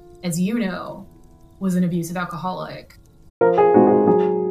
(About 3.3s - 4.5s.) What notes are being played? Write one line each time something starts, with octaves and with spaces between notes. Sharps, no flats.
F3 A#4
G#4
G#3 C4 D#4 F#4
G#4
F#4
F#3 G#4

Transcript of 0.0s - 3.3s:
as you know, was an abusive alcoholic.